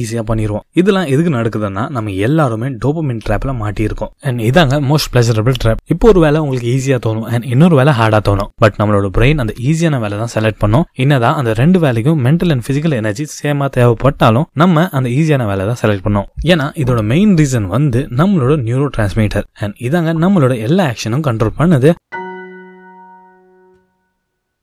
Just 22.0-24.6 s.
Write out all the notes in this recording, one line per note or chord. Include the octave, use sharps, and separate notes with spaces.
F#3 A#5 F#6 B6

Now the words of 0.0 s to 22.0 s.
ஈஸியா பண்ணிடுவோம் இதெல்லாம் எதுக்கு நடக்குதுன்னா நம்ம எல்லாருமே டோபமின் ட்ராப்ல மாட்டியிருக்கோம். அண்ட் இதாங்க மோஸ்ட் பிளசரபிள் ட்ராப் இப்போ ஒரு வேலை உங்களுக்கு ஈஸியா தோணும் அண்ட் இன்னொரு வேலை ஹார்டா தோணும். பட் நம்மளோட பிரெயின் அந்த ஈஸியான வேலை தான் செலக்ட் பண்ணும். என்னதான் அந்த ரெண்டு வேலைக்கும் மென்டல் அண்ட் பிசிக்கல் எனர்ஜி சேமா தேவை தேவைப்பட்டாலும் நம்ம அந்த ஈஸியான வேலை தான் செலக்ட் பண்ணோம். ஏன்னா இதோட மெயின் ரீசன் வந்து நம்மளோட நியூரோ டிரான்ஸ்மீட்டர் அண்ட் இதாங்க நம்மளோட எல்லா ஆக்ஷனும் கண்ட்ரோல் பண்ணுது.